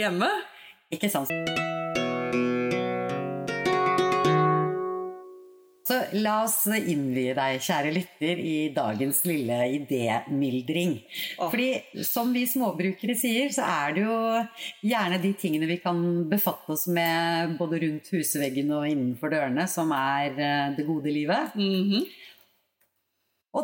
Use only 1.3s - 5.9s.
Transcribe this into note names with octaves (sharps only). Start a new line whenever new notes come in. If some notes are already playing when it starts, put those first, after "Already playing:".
Already playing: E3 E5
F#5
E3 E5
B2 C#5
B2
F#3
C#3
C#3 A#4
F#4
G#4
F#3
F#4
G#4
D#3 F#4